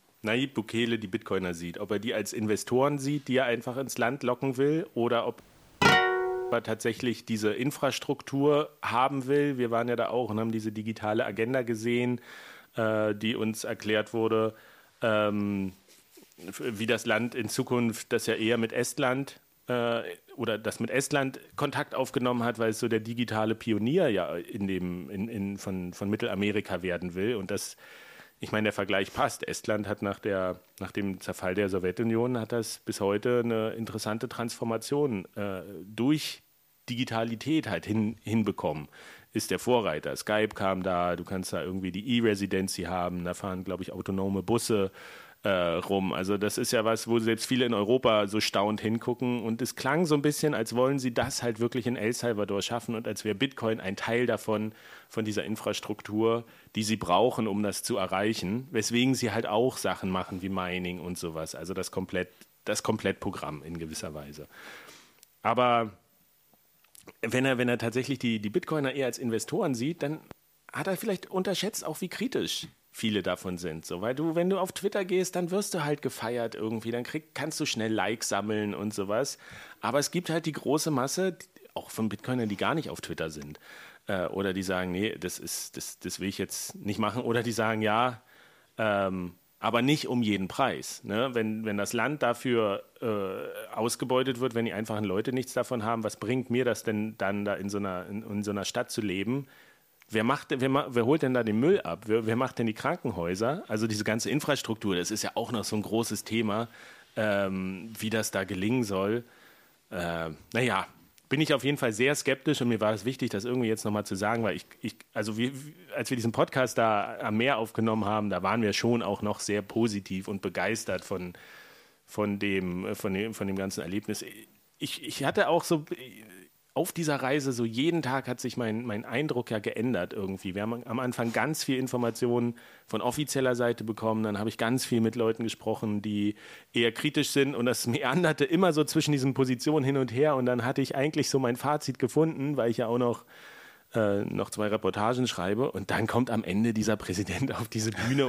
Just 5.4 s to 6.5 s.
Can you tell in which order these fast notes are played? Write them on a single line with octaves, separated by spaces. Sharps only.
B4 A#4 F#4 F#5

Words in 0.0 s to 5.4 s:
Nayib Bukele die Bitcoiner sieht. Ob er die als Investoren sieht, die er einfach ins Land locken will, oder ob